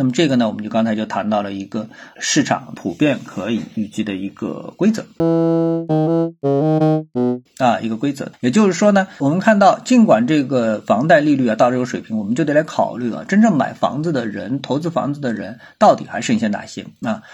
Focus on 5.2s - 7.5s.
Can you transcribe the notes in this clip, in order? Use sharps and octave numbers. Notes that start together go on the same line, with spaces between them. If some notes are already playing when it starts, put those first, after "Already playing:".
Already playing: E3
D#3
E3
C#3
D#3
D#3
B2